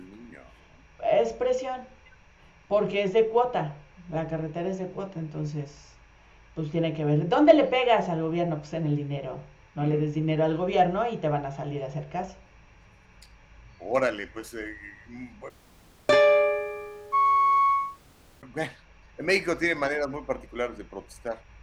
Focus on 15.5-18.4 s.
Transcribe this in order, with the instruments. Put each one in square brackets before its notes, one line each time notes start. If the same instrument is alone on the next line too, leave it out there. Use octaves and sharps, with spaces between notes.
[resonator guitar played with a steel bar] G#4 D5
[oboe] C#6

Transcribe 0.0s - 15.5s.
niño? Es presión, porque es de cuota, la carretera es de cuota, entonces pues tiene que ver. ¿Dónde le pegas al gobierno? Pues en el dinero. No le des dinero al gobierno y te van a salir a hacer caso. Órale, pues eh,